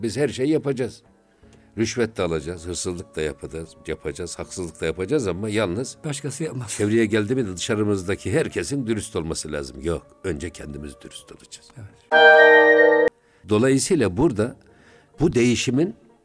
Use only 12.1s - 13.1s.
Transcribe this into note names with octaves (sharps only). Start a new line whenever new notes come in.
D#3 A#3 D#5 E5 G5 G#5
D5 A5 A#6
B4 E5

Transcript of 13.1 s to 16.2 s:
Dolayısıyla burada bu değişimin